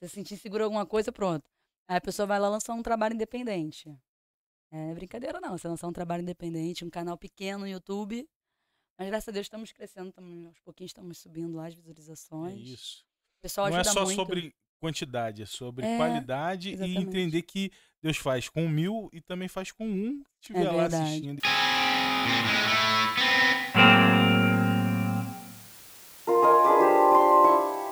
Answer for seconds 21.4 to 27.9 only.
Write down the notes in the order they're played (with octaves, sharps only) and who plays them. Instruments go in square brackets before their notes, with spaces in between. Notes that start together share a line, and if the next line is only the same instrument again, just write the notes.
[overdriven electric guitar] C4 G#4
A#2 C4
A2 G#3
A3 E4
B3 C4
[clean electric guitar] A2 F#3 G#3 A#3 C4
[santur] F4 A#4
A#4 C#5 D#5 G#5
D4 G#4 B4 D6
F4 G4 C5
D5 C6
E4 C#6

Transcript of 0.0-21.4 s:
Você se sentir inseguro em alguma coisa, pronto. Aí a pessoa vai lá lançar um trabalho independente. É, é brincadeira, não. Você lançar um trabalho independente, um canal pequeno no YouTube. Mas graças a Deus estamos crescendo, estamos, aos pouquinhos estamos subindo lá as É visualizações. isso. O pessoal Não é só muito. sobre quantidade, é sobre É, qualidade e exatamente. entender que Deus faz com mil e também faz com um que estiver É lá verdade, assistindo